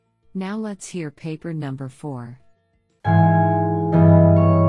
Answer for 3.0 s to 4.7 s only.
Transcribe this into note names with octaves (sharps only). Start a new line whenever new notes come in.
G#2 E3 G#3 G#5
G2 E3 G3 B3 D#5
C#5